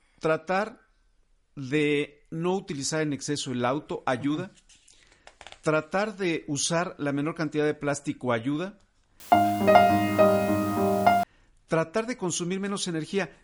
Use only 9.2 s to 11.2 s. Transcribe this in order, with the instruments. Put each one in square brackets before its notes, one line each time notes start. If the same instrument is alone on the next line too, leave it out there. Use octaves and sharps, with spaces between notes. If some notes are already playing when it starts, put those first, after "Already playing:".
[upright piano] G#2 F5
G3
D#5
F5
G#2
G3 D#5
G#2
G3
F5